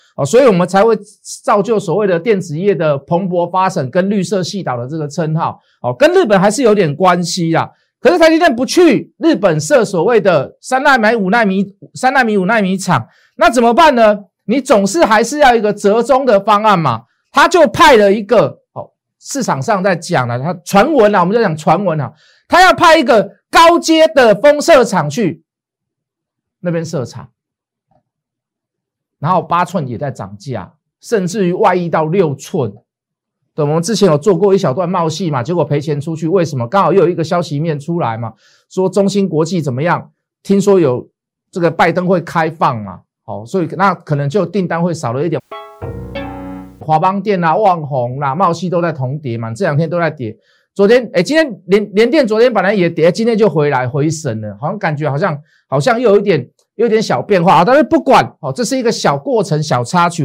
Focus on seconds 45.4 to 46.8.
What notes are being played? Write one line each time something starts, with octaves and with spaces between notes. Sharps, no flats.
G#4 E5 C#6
B1 F#2 A2 C3 A#4
F#2 C#5 G5 A5